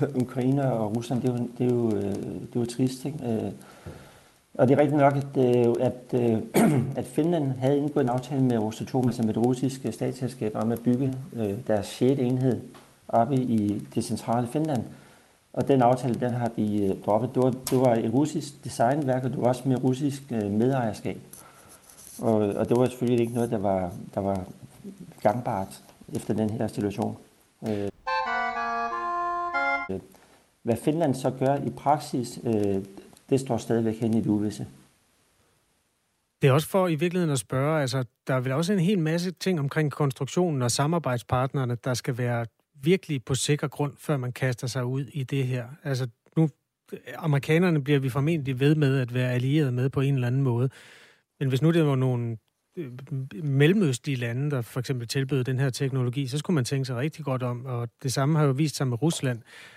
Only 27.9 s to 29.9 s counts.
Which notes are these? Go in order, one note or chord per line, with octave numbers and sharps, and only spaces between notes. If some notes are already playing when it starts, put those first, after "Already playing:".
C5 G5 A5
A#3 F#5 B5
A#3 G#5
F4
C#4 F5 C6